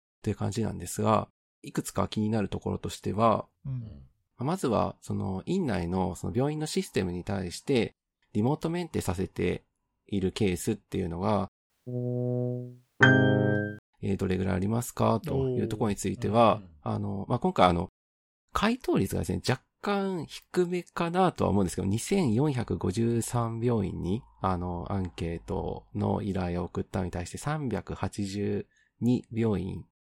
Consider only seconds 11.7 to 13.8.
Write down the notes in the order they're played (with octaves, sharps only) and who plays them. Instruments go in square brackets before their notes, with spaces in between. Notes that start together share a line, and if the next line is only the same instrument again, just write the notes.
[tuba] B2
[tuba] G#2 [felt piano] C3 G6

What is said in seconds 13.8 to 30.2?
えーどれぐらいありますかというところについてはおー、あの、まあ、今回あの、回答率がですね、若干低めかなとは思うんですけど、2453病院に、あの、アンケートの依頼を送ったのに対して382 病院